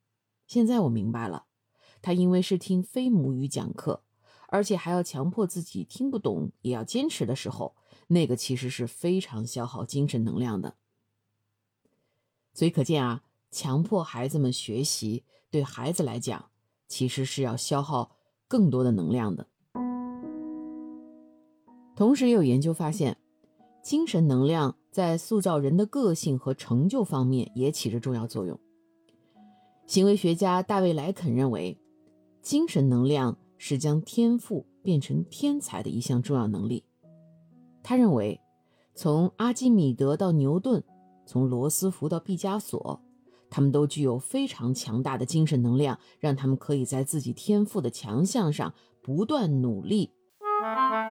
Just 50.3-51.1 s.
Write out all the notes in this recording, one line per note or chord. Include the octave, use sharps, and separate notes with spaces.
G#4
A3
C4
A3